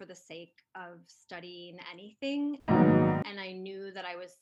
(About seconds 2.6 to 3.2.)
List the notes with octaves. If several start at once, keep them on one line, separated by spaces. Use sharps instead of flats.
A#1 G#2 D#3 F#3 B3 D#4